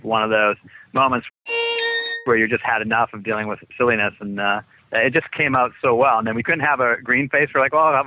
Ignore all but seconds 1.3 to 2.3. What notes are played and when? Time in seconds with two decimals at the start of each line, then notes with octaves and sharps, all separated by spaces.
1.48 A#4 F7
1.81 A#6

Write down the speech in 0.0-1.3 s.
one of those moments